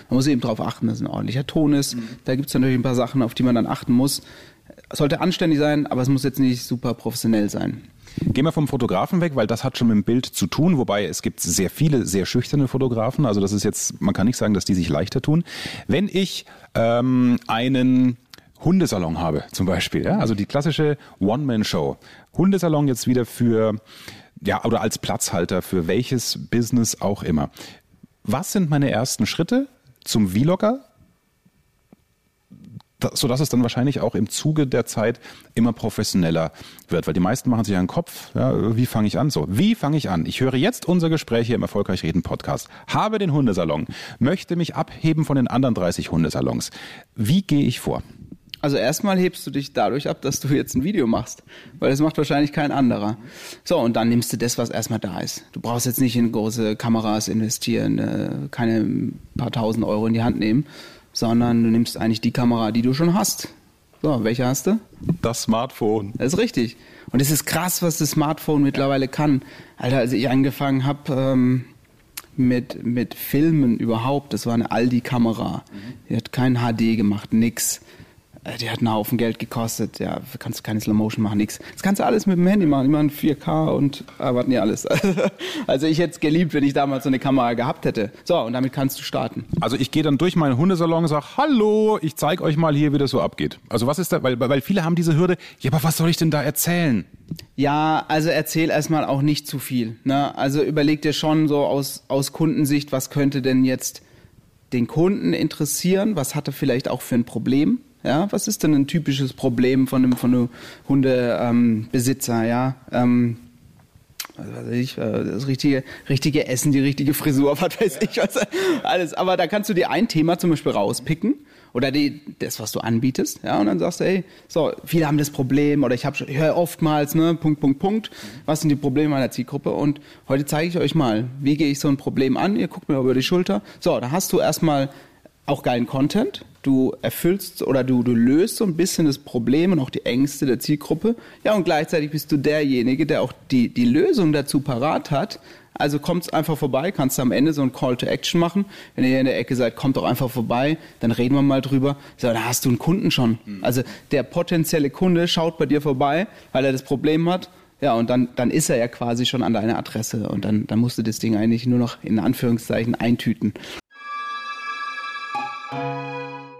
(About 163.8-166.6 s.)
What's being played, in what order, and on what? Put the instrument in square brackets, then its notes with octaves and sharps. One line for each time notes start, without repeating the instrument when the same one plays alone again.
[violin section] D6 E6 G#6
[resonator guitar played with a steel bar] G#5
[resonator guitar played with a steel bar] C#3 [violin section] B4 G#5